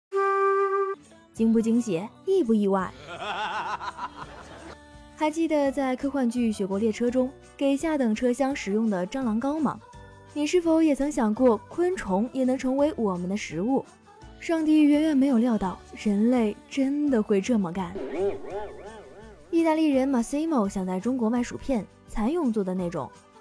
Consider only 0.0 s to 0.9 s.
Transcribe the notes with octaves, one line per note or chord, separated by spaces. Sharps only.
G4